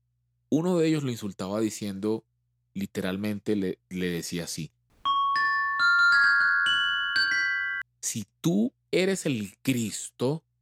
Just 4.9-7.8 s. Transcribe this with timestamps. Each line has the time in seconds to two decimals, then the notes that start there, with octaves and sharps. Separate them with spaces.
5.05 C#6
5.36 A6
5.80 F6
5.99 F6
6.12 G#6
6.24 G6
6.40 F#6
6.66 F#7
7.16 G6
7.31 B6